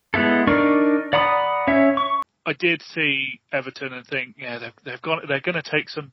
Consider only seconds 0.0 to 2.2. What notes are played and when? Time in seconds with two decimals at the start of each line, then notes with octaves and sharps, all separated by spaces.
0.14 G#3 B3 E4 A4
0.47 D4 D#4 A#4 D5 C#6
1.13 D5 F#5 A#5 B5 D#6
1.67 C#4 C#5 E5
1.97 C#6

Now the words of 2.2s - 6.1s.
I did see Everton and think, yeah, they've, they've gone, they're going to take some